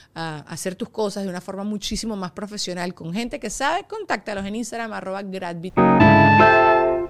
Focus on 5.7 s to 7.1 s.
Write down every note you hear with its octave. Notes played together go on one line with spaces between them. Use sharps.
C#3 F#3 A#3 D#4 G5 D#6
G#2 D3 E4 A5
C3 F4 A4 E5 G5 E6 G6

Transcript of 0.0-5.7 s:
a hacer tus cosas de una forma muchísimo más profesional con gente que sabe, contáctalos en Instagram arroba